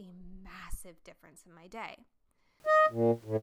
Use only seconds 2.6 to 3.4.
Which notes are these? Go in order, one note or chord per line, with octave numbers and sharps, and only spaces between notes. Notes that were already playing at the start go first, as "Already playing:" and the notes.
D#5
A#2
A2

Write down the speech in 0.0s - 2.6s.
a massive difference in my day.